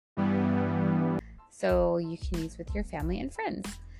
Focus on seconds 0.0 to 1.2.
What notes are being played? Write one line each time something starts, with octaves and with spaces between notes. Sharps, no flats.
G2 E3 G3 B3